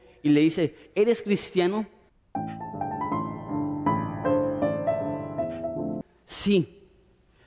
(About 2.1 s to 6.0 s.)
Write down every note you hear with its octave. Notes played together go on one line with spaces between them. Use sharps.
A1 G5
A5
G2 D3
G5
A5
B5
A1 C6
G2 D3
A1 B5
G2 D3 C5
A1 D5
E5
G2 D3
E2 E5
E5
D3 F3 A3 C4